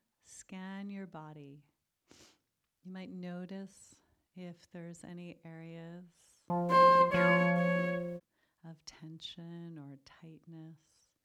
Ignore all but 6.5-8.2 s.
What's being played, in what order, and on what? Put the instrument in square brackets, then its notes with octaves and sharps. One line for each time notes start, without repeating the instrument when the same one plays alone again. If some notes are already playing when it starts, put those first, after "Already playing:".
Already playing: [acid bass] F3
[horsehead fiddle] C5
[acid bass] F3 [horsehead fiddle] C#5
[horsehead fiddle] C#5